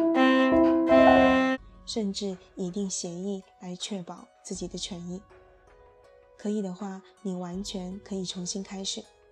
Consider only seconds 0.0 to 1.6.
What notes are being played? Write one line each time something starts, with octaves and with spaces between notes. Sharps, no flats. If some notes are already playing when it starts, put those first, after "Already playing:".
Already playing: E4
C4
E4
C4 E5
D#5
F#5
C5